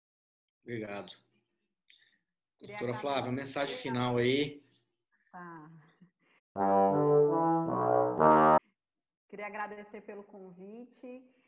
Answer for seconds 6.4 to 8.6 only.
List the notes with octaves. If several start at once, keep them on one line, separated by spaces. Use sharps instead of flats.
G2
D3
E3
B1
D#2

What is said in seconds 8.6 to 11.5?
Queria agradecer pelo convite,